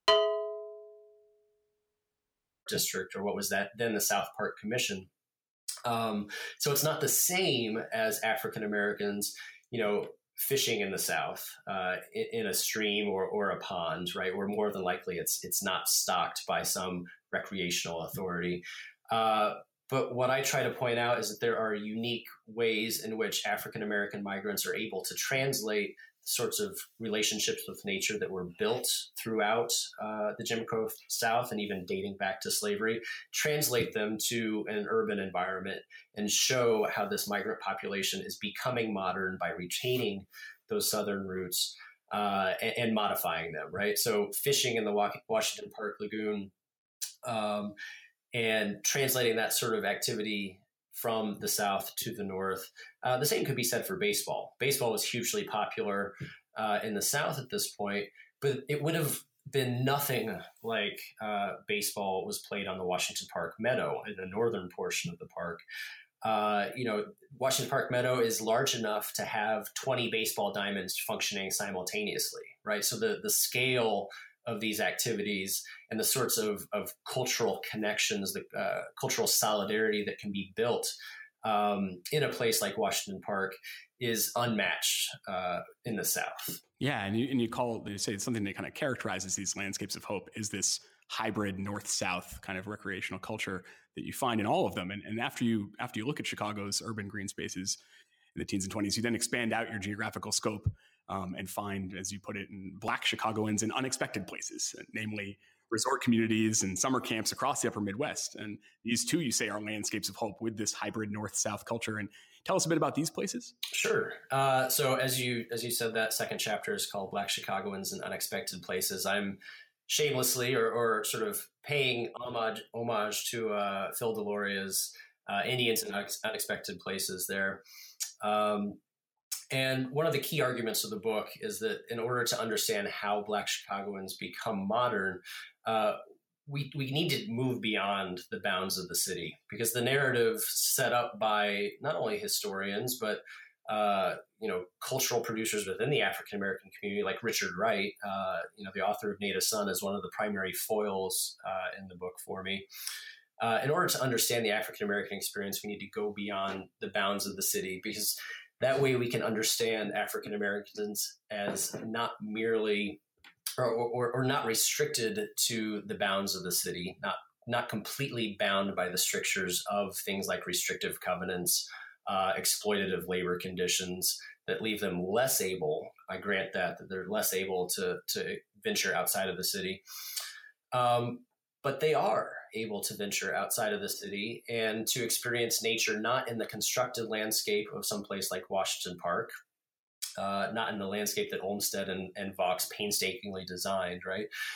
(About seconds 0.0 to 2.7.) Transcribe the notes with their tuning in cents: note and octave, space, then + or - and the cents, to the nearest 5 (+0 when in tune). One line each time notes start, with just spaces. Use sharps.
G#4 +20 E5 -10 C6 -45